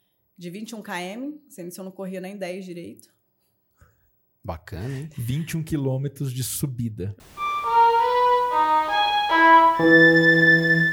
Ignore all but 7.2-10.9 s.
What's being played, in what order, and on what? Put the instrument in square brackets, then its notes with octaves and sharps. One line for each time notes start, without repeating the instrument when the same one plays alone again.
[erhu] D6
A#4
B4
D#4
G#5
E4
[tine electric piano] E3 [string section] A6